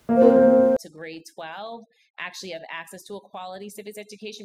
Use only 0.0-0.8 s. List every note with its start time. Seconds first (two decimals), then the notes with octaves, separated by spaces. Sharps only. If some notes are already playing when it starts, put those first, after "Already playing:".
0.09 A#3
0.16 C5
0.22 C4 A#4
0.30 A#3 C5
0.48 C4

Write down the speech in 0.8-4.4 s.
to grade twelve, actually have access to a quality civics education.